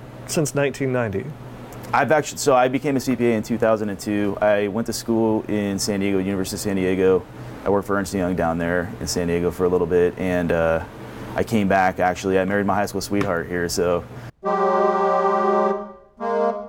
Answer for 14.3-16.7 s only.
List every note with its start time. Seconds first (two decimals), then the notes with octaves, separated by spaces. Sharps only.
14.45 F#3 G#3 G4
16.20 G#3 A#3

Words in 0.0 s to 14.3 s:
since 1990. I've actually so I became a CPA in 2002. I went to school in San Diego, University of San Diego. I worked for Ernst Young down there in San Diego for a little bit, and uh, I came back. Actually, I married my high school sweetheart here, so